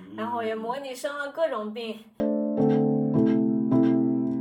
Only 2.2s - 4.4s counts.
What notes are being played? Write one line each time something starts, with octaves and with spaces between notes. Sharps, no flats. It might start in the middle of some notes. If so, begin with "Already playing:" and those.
Already playing: A3 D4 C5 E5
D3 A3 C4 A4
C3 A3 E4
C3 A3 E4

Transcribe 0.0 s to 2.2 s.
然后也模拟生了各种病，